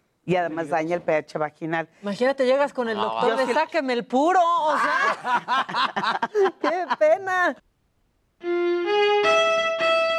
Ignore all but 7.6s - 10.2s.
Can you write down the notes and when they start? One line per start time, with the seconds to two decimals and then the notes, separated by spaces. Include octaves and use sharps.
8.42 F4
8.87 G#4
9.24 E5
9.79 E5